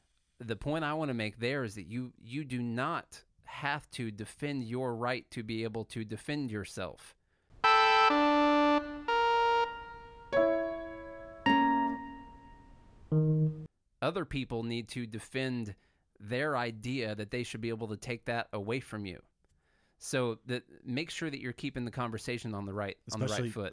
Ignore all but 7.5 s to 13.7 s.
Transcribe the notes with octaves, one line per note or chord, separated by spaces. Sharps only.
A4 G5 B5 E6
D4
A#4
E4 C#5
A#3 C#4 A#5
D#3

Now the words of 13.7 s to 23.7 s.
Other people need to defend their idea that they should be able to take that away from you. So that make sure that you're keeping the conversation on the right on the right foot.